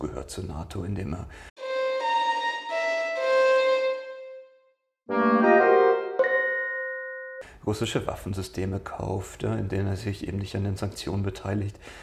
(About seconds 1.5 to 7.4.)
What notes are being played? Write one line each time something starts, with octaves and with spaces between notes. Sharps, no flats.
C5
A#5
E5
C5
G2 A3 A#3
F4 G4 D#5 G5 A#5
F#4 G4 A#4 C5
C5 A#6